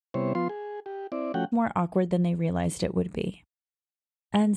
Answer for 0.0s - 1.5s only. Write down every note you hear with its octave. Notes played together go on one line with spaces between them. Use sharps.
C3 G3 B3 E4 C5 C#5
F3 B3 F4 C6
G#4
G4
C4 E4 D5
F3 A3 C#4 F#4 F#5 G5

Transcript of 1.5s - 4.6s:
more awkward than they realized it would be. And